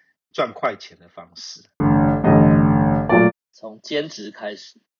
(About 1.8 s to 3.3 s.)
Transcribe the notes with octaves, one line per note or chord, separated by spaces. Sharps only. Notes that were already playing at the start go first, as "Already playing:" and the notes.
Already playing: A1 G2 D3
A1 G2 D3 D#5
A#2 F#3 A3 D5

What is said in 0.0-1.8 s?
赚快钱的方式。